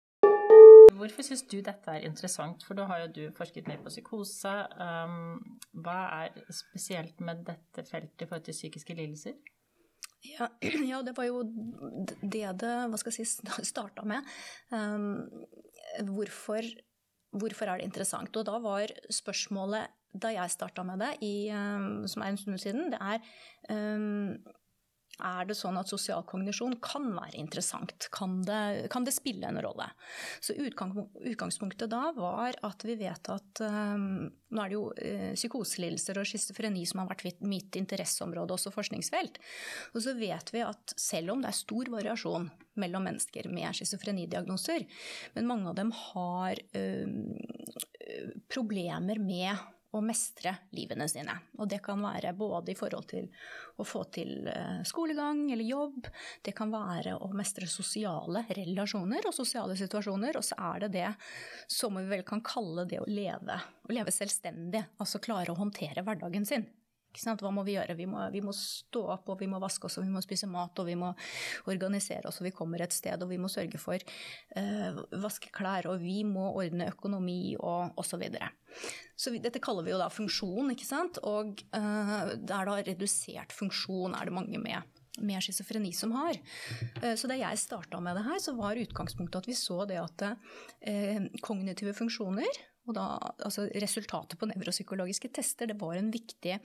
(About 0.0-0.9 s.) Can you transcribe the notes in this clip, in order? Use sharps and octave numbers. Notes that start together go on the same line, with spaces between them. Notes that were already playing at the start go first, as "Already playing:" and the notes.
G#4
A4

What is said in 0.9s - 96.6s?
hvorfor syns du dette er interessant? For da har jo du forsket mer på psykose. Um, hva er spesielt med dette feltet i forhold til psykiske lidelser? Ja, ja, det var jo det det hva skal jeg si, starta med. Um, hvorfor, hvorfor, er det interessant? Og da var spørsmålet da jeg starta med det, i, um, som er en stund siden, det er um, er det sånn at sosial kognisjon kan være interessant? Kan det, kan det spille en rolle? Så Utgangspunktet da var at vi vet at um, Nå er det jo uh, psykoselidelser og schizofreni som har vært mitt interesseområde, også forskningsfelt. Og så vet vi at selv om det er stor variasjon mellom mennesker med schizofrenidiagnoser, men mange av dem har uh, problemer med å mestre livene sine. Og det kan være både i forhold til å få til eh, skolegang eller jobb, det kan være å mestre sosiale relasjoner og sosiale situasjoner, og så er det det som vi vel kan kalle det å leve, å leve selvstendig, altså klare å håndtere hverdagen sin. Hva må vi gjøre? Vi må, vi må, stå opp, og vi må vaske oss, og vi må spise mat, og vi må organisere oss, og vi kommer et sted, og vi må sørge for uh, vaske klær, og vi må ordne økonomi, og osv. Så, videre. så dette kaller vi jo da funksjon, ikke sant. Og uh, det er da redusert funksjon er det mange med med schizofreni som har. Eh, så da jeg starta med det her, så var utgangspunktet at vi så det at eh, kognitive funksjoner, og da altså resultatet på nevropsykologiske tester, det var en viktig